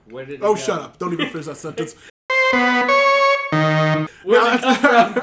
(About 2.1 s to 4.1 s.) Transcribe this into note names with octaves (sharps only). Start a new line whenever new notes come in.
C5
B3
C#5
D#3